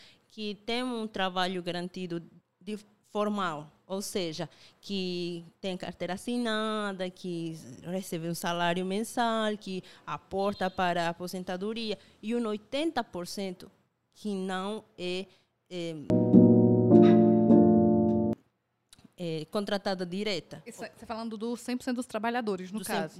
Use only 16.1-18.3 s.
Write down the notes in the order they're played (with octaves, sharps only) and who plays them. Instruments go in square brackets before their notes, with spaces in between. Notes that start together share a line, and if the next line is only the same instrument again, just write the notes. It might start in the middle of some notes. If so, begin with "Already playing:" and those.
Already playing: [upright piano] A#2 F#3 B3 D#4
A#2 F#3 B3 D#4
F3 A3 D4 F4
F3 A3 D4 F4